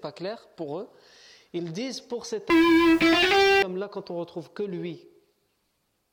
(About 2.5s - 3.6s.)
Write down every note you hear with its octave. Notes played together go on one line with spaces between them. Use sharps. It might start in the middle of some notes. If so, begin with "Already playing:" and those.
Already playing: E4
E4
F4
F#4
G4